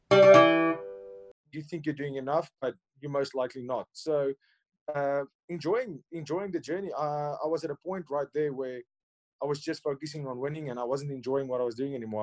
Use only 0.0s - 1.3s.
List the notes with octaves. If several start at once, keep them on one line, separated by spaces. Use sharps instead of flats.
G3
G3
E3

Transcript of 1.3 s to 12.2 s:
you think you're doing enough, but you're most likely not. So uh, enjoying enjoying the journey. Uh, I was at a point right there where I was just focusing on winning, and I wasn't enjoying what I was doing anymore.